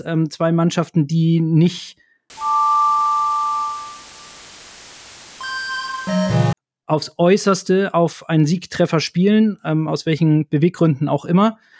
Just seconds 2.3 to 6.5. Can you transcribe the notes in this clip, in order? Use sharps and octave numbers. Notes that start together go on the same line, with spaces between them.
A5 D6
C6 G6
F#3 D#5 A#6
A#2 C#3 E3